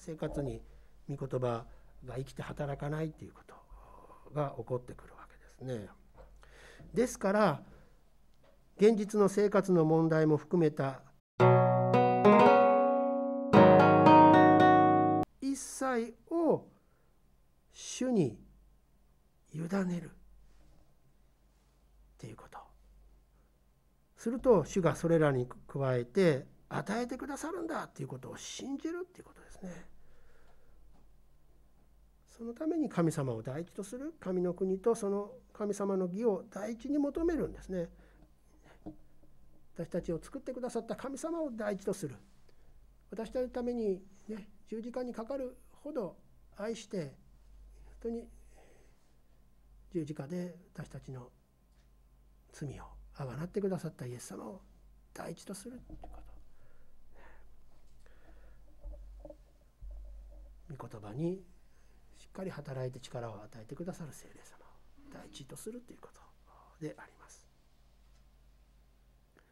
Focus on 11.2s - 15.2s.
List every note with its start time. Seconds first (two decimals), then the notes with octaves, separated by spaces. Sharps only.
11.40 B2 F#3
11.94 B3
12.25 G#3
12.32 A#3
12.39 B3
12.46 C#4
13.53 G#2 D#3 F#3 B3
13.79 C#4
14.06 D#4
14.33 F#4
14.60 F#4